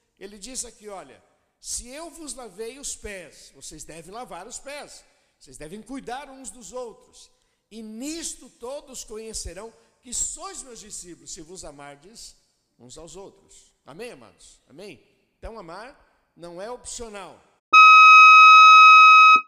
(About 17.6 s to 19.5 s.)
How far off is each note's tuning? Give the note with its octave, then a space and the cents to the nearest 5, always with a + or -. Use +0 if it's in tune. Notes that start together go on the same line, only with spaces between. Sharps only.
D#6 +40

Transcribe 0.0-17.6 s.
Ele diz aqui: olha, se eu vos lavei os pés, vocês devem lavar os pés, vocês devem cuidar uns dos outros, e nisto todos conhecerão que sois meus discípulos, se vos amardes uns aos outros. Amém, amados? Amém? Então, amar não é opcional.